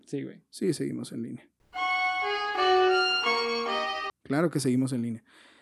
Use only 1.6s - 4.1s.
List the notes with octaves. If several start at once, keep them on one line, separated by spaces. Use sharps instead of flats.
F#5 C#6
G#4
F#4 D5
F6
A#3 C#6
G4 D#5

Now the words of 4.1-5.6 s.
Claro que seguimos en línea.